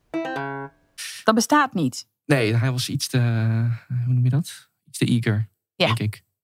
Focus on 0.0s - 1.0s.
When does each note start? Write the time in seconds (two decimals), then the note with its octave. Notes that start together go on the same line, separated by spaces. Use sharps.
0.14 E4
0.25 C4
0.36 C#3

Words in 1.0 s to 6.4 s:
Dat bestaat niet. Nee, hij was iets te... Hoe noem je dat? Iets te eager, Ja. denk ik.